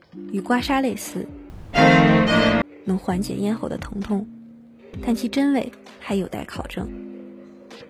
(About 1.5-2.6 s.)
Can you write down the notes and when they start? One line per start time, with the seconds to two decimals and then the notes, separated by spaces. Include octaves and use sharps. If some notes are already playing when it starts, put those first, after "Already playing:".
1.74 F2 D#3 A3 C4 F5
2.27 A2 F3 A#3 D4 D#5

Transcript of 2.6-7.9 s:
能缓解咽喉的疼痛，但其真伪还有待考证。